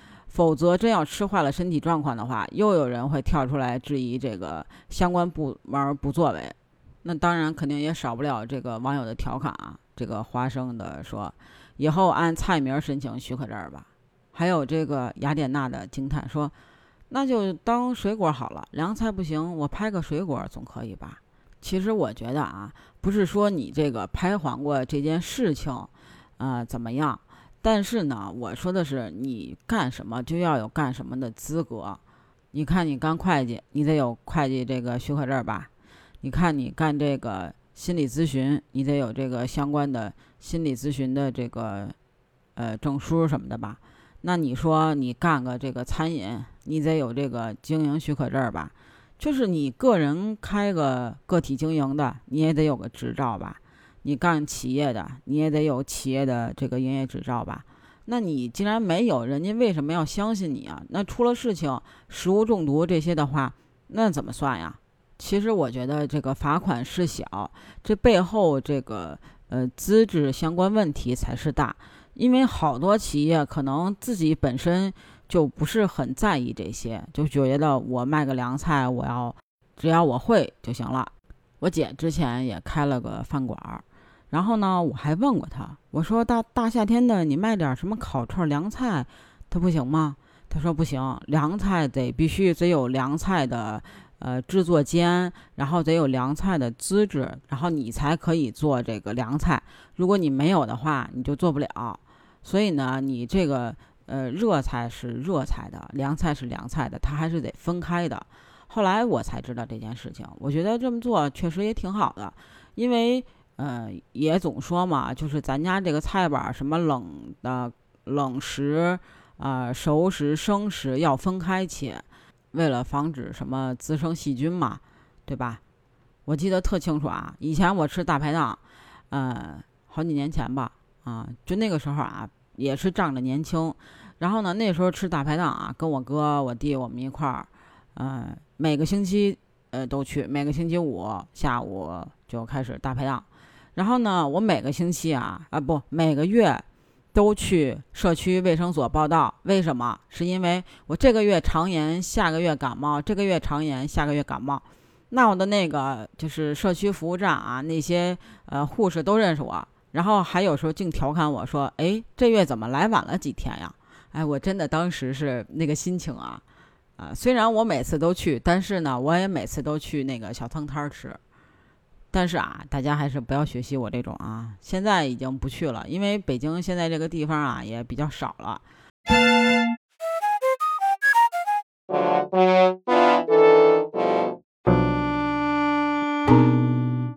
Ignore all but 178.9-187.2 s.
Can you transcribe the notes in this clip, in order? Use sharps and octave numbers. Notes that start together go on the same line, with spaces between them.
A#3 B4 F5 A5
E5
G#5
C5
D#6
G5
G#6
A#5
F5
G#5
G2 D3 F3 F#3 A3 F#4
F#3
E3 B3 D4 F4
D#3 E3 D4 A4
D2 B2 F3 G3 E4 A4
B1 F3 F#3 D4
B2 C4 D#4 G#4 A#4 A#5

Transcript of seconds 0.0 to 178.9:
否则真要吃坏了身体状况的话，又有人会跳出来质疑这个相关部门不作为。那当然肯定也少不了这个网友的调侃啊，这个花生的说，以后按菜名申请许可证吧。还有这个雅典娜的惊叹说。那就当水果好了，凉菜不行，我拍个水果总可以吧？其实我觉得啊，不是说你这个拍黄瓜这件事情，呃，怎么样？但是呢，我说的是你干什么就要有干什么的资格。你看你干会计，你得有会计这个许可证吧？你看你干这个心理咨询，你得有这个相关的心理咨询的这个呃证书什么的吧？那你说你干个这个餐饮，你得有这个经营许可证吧？就是你个人开个个体经营的，你也得有个执照吧？你干企业的，你也得有企业的这个营业执照吧？那你既然没有，人家为什么要相信你啊？那出了事情，食物中毒这些的话，那怎么算呀？其实我觉得这个罚款事小，这背后这个呃资质相关问题才是大。因为好多企业可能自己本身就不是很在意这些，就觉得我卖个凉菜，我要只要我会就行了。我姐之前也开了个饭馆儿，然后呢，我还问过她，我说大大夏天的，你卖点什么烤串凉菜，它不行吗？她说不行，凉菜得必须得有凉菜的呃制作间，然后得有凉菜的资质，然后你才可以做这个凉菜。如果你没有的话，你就做不了。所以呢，你这个呃热菜是热菜的，凉菜是凉菜的，它还是得分开的。后来我才知道这件事情，我觉得这么做确实也挺好的，因为，呃，也总说嘛，就是咱家这个菜板什么冷的冷食，啊，熟食、生食要分开切，为了防止什么滋生细菌嘛，对吧？我记得特清楚啊，以前我吃大排档，呃，好几年前吧，啊，就那个时候啊，也是仗着年轻，然后呢，那时候吃大排档啊，跟我哥、我弟我们一块儿。嗯，每个星期，呃，都去。每个星期五下午就开始大排档。然后呢，我每个星期啊，啊不，每个月都去社区卫生所报道。为什么？是因为我这个月肠炎，下个月感冒；这个月肠炎，下个月感冒。那我的那个就是社区服务站啊，那些呃护士都认识我。然后还有时候净调侃我说：“哎，这月怎么来晚了几天呀？”哎，我真的当时是那个心情啊。啊，虽然我每次都去，但是呢，我也每次都去那个小汤摊吃。但是啊，大家还是不要学习我这种啊。现在已经不去了，因为北京现在这个地方啊也比较少了，